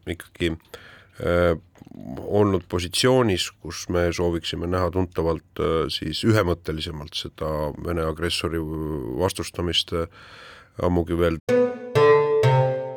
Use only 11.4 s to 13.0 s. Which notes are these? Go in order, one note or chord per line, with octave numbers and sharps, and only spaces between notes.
B3
D3
C3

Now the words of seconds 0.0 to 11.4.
ikkagi äh, olnud positsioonis, kus me sooviksime näha tuntavalt äh, siis ühemõttelisemalt seda Vene agressori vastustamist, äh, ammugi veel